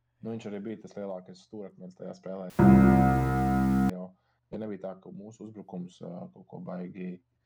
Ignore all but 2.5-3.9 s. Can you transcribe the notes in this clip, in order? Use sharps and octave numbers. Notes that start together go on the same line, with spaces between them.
C2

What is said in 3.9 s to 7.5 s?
Jo, ja nebija tā, ka mūsu uzbrukums kaut ko baigi